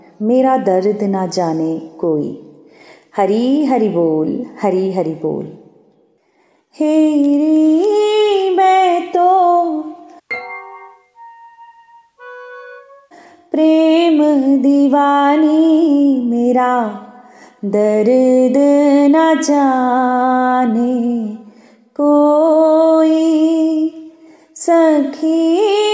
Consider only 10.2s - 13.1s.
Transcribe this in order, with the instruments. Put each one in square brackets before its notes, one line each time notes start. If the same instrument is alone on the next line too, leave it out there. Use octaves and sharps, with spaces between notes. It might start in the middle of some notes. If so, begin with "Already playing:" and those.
[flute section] G4 A#5 C#6 [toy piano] B4 F#5 [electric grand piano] C7
[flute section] A#5
[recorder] B4 [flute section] C#5 C#6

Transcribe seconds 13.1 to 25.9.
प्रेम दीवानी, मेरा दर्द न जाने कोई। सखी,